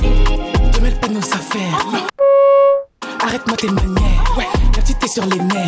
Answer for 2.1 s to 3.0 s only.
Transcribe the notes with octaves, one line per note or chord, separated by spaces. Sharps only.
C#5